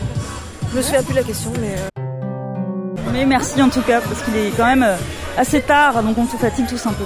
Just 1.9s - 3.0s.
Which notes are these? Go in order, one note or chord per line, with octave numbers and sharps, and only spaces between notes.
C3
G3
F#3